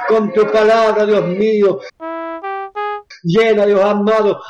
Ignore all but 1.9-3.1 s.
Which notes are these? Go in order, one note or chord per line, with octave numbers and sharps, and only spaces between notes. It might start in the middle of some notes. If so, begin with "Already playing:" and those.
E4
G4
G#4